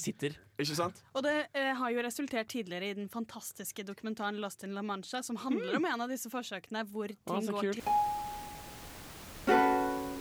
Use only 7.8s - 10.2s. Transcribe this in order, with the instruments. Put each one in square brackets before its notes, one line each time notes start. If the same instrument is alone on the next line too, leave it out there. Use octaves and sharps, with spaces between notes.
[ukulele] G#5
C#4 F#4 A4 B4